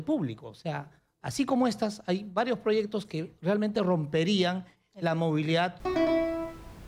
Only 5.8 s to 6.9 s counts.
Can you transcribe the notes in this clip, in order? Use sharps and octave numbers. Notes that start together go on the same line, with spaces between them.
F#4
E4
E4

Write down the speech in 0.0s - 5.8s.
público? O sea, así como estas, hay varios proyectos que realmente romperían la movilidad